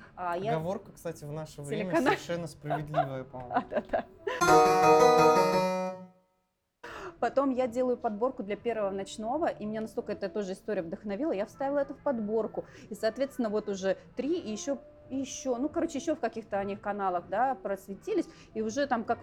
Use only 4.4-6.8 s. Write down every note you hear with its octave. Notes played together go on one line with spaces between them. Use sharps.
F4
D#3 F#4
F#3
D#3
B3
D#3
F#3
F#3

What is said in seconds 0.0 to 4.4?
А, я- Оговорка, кстати, в наше время Телеканал. совершенно справедливая, по-моему. Да-да-да.